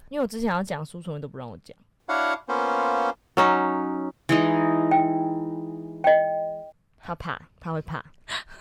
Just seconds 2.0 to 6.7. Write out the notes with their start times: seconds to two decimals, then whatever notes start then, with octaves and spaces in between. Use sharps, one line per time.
2.09 D4 E4 F#4 C#5 F5 F#5
2.49 A#3 B3 C#4 F4 C5
3.37 F#3 C#4 D#4
4.29 E3 G#3 D#4
4.91 G5
6.04 D#5 G5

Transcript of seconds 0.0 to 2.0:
因为我之前要讲书，从来都不让我讲。